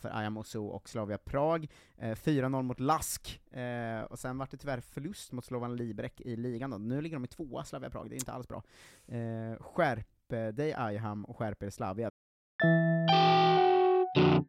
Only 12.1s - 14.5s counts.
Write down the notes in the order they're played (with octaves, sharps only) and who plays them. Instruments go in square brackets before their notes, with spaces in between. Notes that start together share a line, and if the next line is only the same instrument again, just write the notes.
[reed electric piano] E3 E5 A6
[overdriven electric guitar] F#4 G5
[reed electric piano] F#5
[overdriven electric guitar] F2 D3 [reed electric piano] F#4